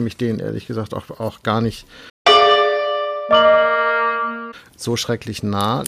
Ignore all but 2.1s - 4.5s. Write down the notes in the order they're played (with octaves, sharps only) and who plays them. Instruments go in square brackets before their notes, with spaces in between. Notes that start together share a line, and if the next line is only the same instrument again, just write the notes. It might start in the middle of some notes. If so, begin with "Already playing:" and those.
[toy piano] G#4 F5 [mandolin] D5
[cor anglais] A#3 [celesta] D#5 D6 F#7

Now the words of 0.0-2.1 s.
mich denen ehrlich gesagt auch, auch gar nicht